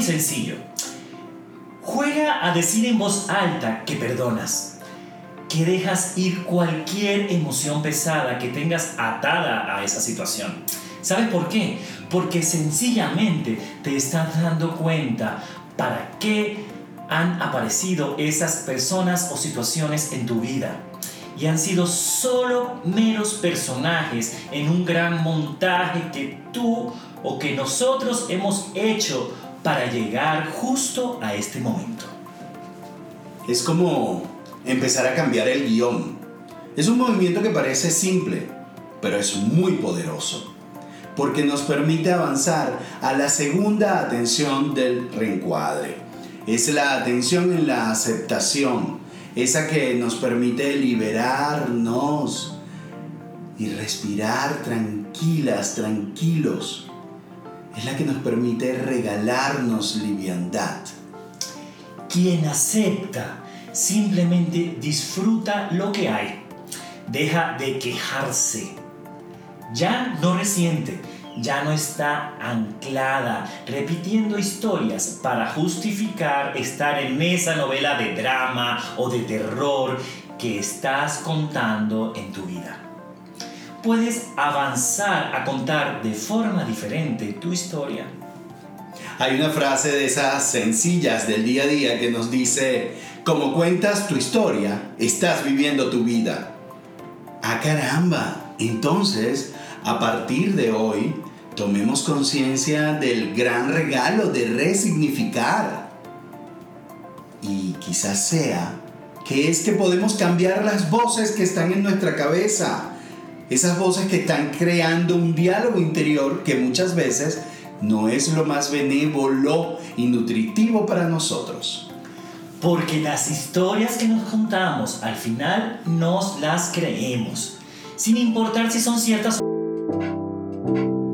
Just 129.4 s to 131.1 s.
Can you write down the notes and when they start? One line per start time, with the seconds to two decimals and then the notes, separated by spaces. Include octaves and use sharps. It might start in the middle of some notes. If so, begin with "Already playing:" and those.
Already playing: E3 A3 E4 G4
129.88 G2 E3 G3 E4
130.63 C3 G3 E4 A4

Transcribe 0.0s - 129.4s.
sencillo. Juega a decir en voz alta que perdonas, que dejas ir cualquier emoción pesada que tengas atada a esa situación. ¿Sabes por qué? Porque sencillamente te estás dando cuenta para qué han aparecido esas personas o situaciones en tu vida y han sido solo meros personajes en un gran montaje que tú o que nosotros hemos hecho para llegar justo a este momento. Es como empezar a cambiar el guion. Es un movimiento que parece simple, pero es muy poderoso, porque nos permite avanzar a la segunda atención del reencuadre es la atención en la aceptación, esa que nos permite liberarnos y respirar tranquilas, tranquilos. Es la que nos permite regalarnos liviandad. Quien acepta simplemente disfruta lo que hay. Deja de quejarse. Ya no resiente ya no está anclada, repitiendo historias para justificar estar en esa novela de drama o de terror que estás contando en tu vida. Puedes avanzar a contar de forma diferente tu historia. Hay una frase de esas sencillas del día a día que nos dice, como cuentas tu historia, estás viviendo tu vida. Ah, caramba, entonces, a partir de hoy, tomemos conciencia del gran regalo de resignificar. Y quizás sea que es que podemos cambiar las voces que están en nuestra cabeza. Esas voces que están creando un diálogo interior que muchas veces no es lo más benévolo y nutritivo para nosotros. Porque las historias que nos contamos al final nos las creemos, sin importar si son ciertas